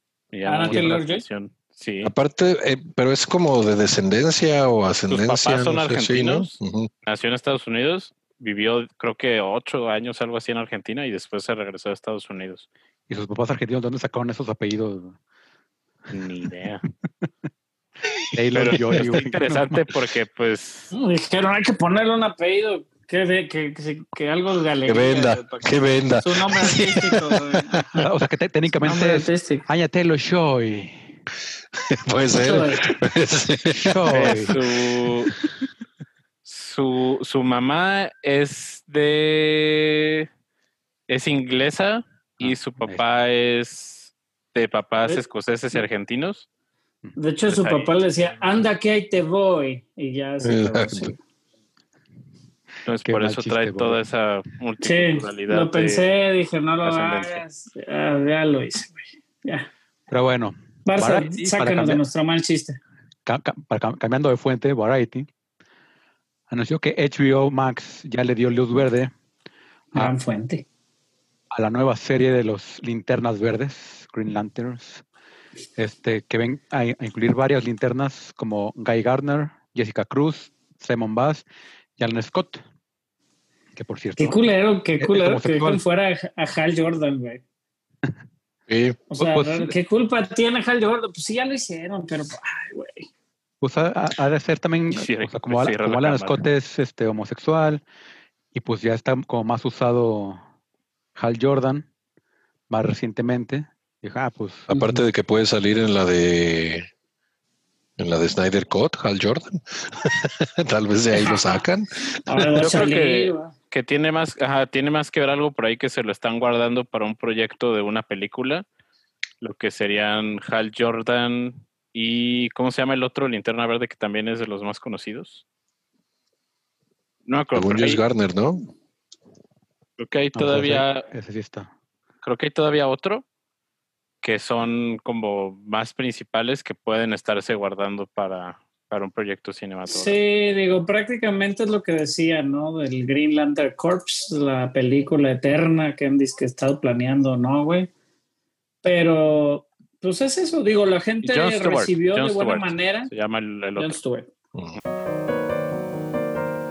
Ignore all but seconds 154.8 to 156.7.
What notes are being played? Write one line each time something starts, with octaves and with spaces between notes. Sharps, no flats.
F#3 C#5 D#5
D#3 C5 D5
A#3 B4 C#5
D#3 C5 D5
F#3
D#3
A#3 C5 D5
D#3 A#4 C5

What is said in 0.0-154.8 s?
Anna Taylor Joy. Sí. Aparte, eh, pero es como de descendencia o ascendencia. Sus papás son argentinos. Nació en Estados Unidos, vivió creo que ocho años, algo así en Argentina, y después se regresó a Estados Unidos. ¿Y sus papás argentinos dónde sacaron esos apellidos? Ni idea. Taylor Pero es interesante porque, pues. Dijeron, hay que ponerle un apellido que, que, que, que algo de Que venda, que venda. Su nombre artístico. o sea, que técnicamente Anya Taylor Joy. Puede ser. su, su, mamá es de. Es inglesa y ah, su papá es de papás escoceses y argentinos. De hecho, su papá le decía, anda que ahí te voy. Y ya se Entonces, por eso trae toda esa multiculturalidad. Sí, lo pensé, dije, no lo hagas. Ya, lo hice, Ya. Pero bueno, Barça, sácanos de nuestro mal chiste. cambiando de fuente, Variety anunció que HBO Max ya le dio luz verde. Gran fuente. A la nueva serie de los linternas verdes, Green Lanterns, este, que ven a, incluir varias linternas como Guy Gardner, Jessica Cruz, Simon Bass y Alan Scott. Que por cierto. Qué culero, qué culero que fuera a Hal Jordan, güey. O sea, pues, ¿qué culpa tiene Hal Jordan? Pues sí, ya lo hicieron, pero, ay, güey. Pues ha, de ser también, como, Alan Scott es este, homosexual, y pues ya está como más usado Hal Jordan, más recientemente. Ah, pues, Aparte de que puede salir en la de en la de Snyder Cut, Hal Jordan. Tal vez de ahí lo sacan. Yo creo que, que tiene más, tiene más que ver algo por ahí que se lo están guardando para un proyecto de una película, lo que serían Hal Jordan y ¿cómo se llama el otro Linterna Verde que también es de los más conocidos? No creo que Garner, ¿no? Creo que hay todavía. ese, sí está. Creo que hay todavía otro que son como más principales que pueden estarse guardando para, para un proyecto cinematográfico. Sí, digo, prácticamente es lo que decía, ¿no? Del Green Lantern Corps, la película eterna que han que estado planeando, ¿no, güey? Pero, pues es eso, digo, la gente recibió de buena manera. Se llama el, John Stewart.